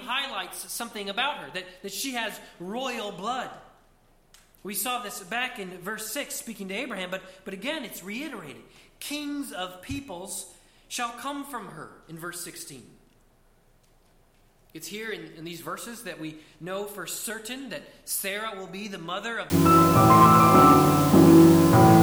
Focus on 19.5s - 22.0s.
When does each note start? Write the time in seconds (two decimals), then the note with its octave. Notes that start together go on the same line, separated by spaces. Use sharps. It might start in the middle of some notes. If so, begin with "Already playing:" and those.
Already playing: F#2 E3
19.66 E6
19.95 A2 E3 D6
20.10 C6
20.25 E6
20.40 D6
20.54 F#2 D3 E6
21.13 F#2 E3
21.73 A2 E3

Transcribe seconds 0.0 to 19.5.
highlights something about her, that, that she has royal blood. We saw this back in verse 6, speaking to Abraham, but, but again, it's reiterated. Kings of peoples shall come from her in verse 16. It's here in, in, these verses that we know for certain that Sarah will be the mother of